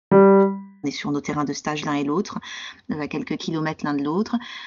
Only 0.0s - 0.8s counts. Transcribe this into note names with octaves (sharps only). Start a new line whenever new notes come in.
G3